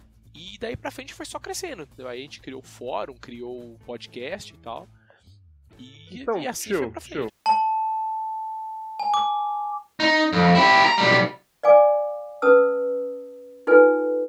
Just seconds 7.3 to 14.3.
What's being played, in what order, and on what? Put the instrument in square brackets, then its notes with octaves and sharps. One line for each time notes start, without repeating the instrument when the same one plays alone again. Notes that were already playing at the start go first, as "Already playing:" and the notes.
[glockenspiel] A5
G#5
D6
[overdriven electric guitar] D#4
F2
E4 G4
A#5
B1 G3
[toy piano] D5 F5 G#5 D6
C#4 B4 A5 D#6 E6
D#4 F4 A4 B4 G#5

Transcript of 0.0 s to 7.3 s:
E daí pra frente foi só crescendo. Entendeu? Aí a gente criou o fórum, criou o podcast e tal. E, Então, e assim tio, foi pra tio.